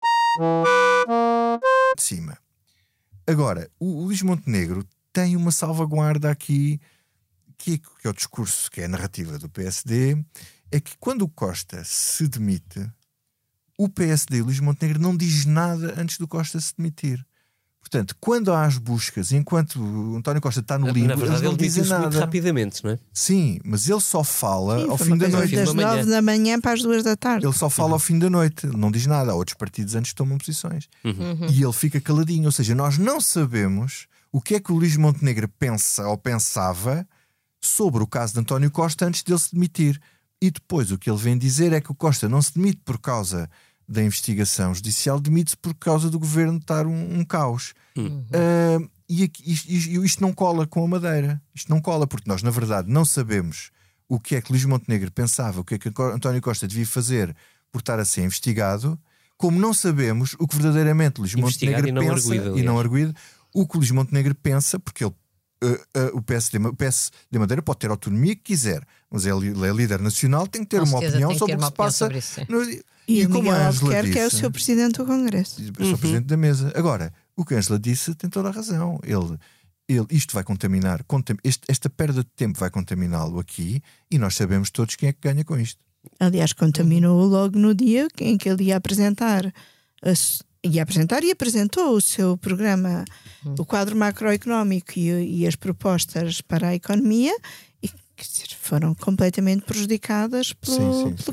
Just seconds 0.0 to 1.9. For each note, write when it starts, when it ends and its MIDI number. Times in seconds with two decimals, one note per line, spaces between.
0.04 0.35 82
0.38 0.63 52
0.64 1.02 71
0.64 1.02 86
1.08 1.55 58
1.64 1.92 72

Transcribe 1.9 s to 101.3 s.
de cima. Agora, o, o Luís Montenegro tem uma salvaguarda aqui, que, que é o discurso, que é a narrativa do PSD, é que quando o Costa se demite, o PSD e o Luís Montenegro não diz nada antes do Costa se demitir. Portanto, quando há as buscas, enquanto o António Costa está no limbo, Na verdade, ele dizem nada. muito rapidamente, não é? Sim, mas ele só fala Sim, ao fim da noite. Das nove da manhã para as duas da tarde. Ele só fala uhum. ao fim da noite, não diz nada. Há outros partidos antes tomam posições. Uhum. E ele fica caladinho. Ou seja, nós não sabemos o que é que o Luís Montenegro pensa ou pensava sobre o caso de António Costa antes dele se demitir. E depois o que ele vem dizer é que o Costa não se demite por causa da investigação judicial, demite-se por causa do governo estar um, um caos. Uhum. Uh, e isto, isto, não cola com a Madeira. Isto não cola, porque nós, na verdade, não sabemos o que é que Luís Montenegro pensava, o que é que António Costa devia fazer por estar a ser investigado, como não sabemos o que verdadeiramente Luís Montenegro e não pensa arguido, e não arguido, o que Luís Montenegro pensa, porque ele Uh, o PSD, o PSD Madeira pode ter a autonomia que quiser, mas ele é líder nacional, tem que ter Com uma opinião sobre o que se passa. No, e, e como a Angela disse, que é o seu presidente do Congresso. O seu uhum. presidente da mesa. Agora, o que a Angela disse tem toda a razão. Ele, ele, isto vai contaminar, contam, este, esta perda de tempo vai contaminá-lo aqui e nós sabemos todos quem é que ganha com isto. Aliás, contaminou logo no dia em que ele ia apresentar a, ia apresentar e apresentou o seu programa, hum. o quadro macroeconómico e, e, as propostas para a economia, e dizer, foram completamente prejudicadas pelo, sim, sim, pelo sim.